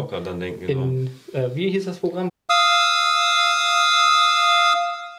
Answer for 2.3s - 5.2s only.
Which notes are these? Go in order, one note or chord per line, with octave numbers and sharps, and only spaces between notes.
F5 D#6 E6